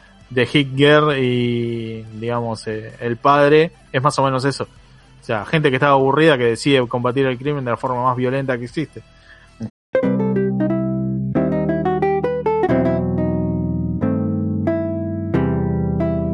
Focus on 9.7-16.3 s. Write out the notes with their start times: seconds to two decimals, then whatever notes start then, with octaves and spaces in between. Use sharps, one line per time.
9.95 C5
10.03 C2 B2 G3 C4 B4
10.19 A4
10.36 G4
10.60 D#4
10.70 E4
11.35 D#2 D#3 G3 C4 E4
11.52 D#4
11.69 E4
11.85 F#4
12.02 G4
12.24 B4
12.46 A4
12.63 F#4
12.69 E2 B2 F#3 C4 E4
12.85 E4
13.18 D#4
14.01 G2 D#3 A3 C4
14.67 E4
15.34 E2 C3 E3 G3
16.00 E4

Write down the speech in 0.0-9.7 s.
de Hitler y, digamos, eh, el padre, es más o menos eso. O sea, gente que estaba aburrida que decide combatir el crimen de la forma más violenta que existe.